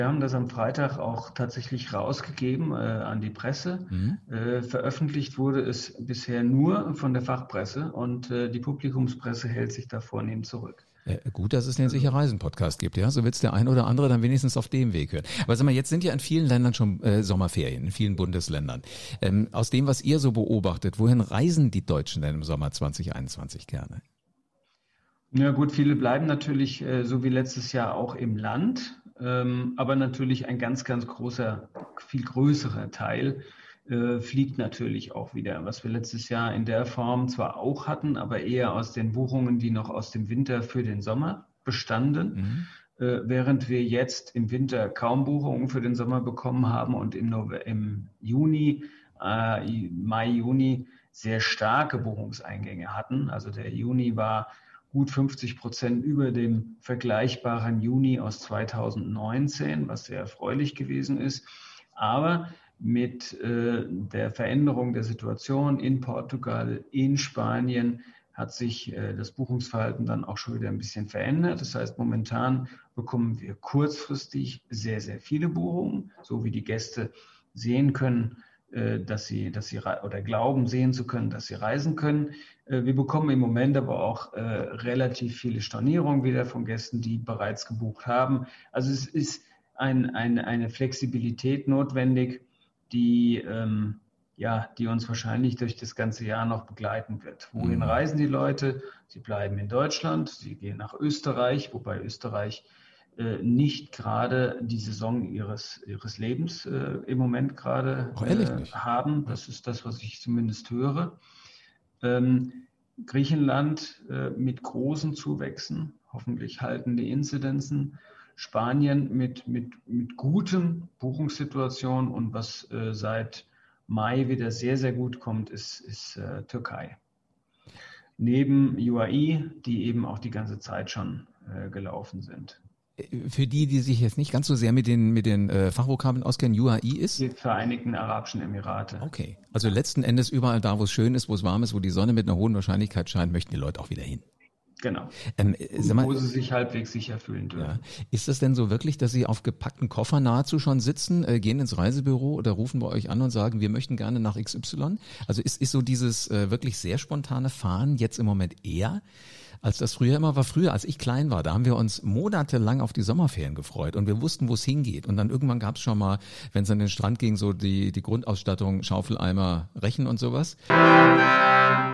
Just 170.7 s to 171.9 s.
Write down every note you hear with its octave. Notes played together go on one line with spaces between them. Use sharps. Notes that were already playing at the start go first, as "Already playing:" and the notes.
Already playing: C3 E3 G3
G5
C3 G3 G5